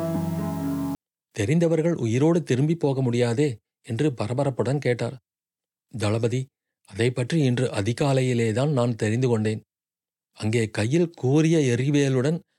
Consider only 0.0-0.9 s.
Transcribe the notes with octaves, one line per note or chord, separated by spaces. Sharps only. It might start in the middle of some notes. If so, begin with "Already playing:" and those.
Already playing: F#2 E3 E4
F#2
G#3
C#3